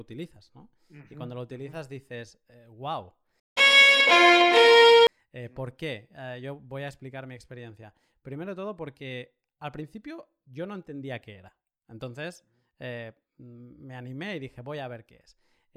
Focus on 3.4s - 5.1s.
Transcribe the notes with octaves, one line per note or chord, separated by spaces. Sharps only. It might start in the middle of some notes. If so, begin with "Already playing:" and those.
C#5
F4
A#4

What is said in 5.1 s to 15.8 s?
eh, ¿por qué? Eh, yo voy a explicar mi experiencia. Primero de todo porque al principio yo no entendía qué era. Entonces eh, me animé y dije, voy a ver qué es.